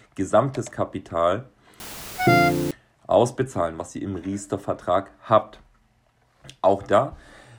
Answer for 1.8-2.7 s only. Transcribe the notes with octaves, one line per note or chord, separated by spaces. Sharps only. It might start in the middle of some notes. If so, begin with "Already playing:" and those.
F#5
F2 D3 F3 F5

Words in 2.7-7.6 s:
ausbezahlen, was ihr im Riester-Vertrag habt. Auch da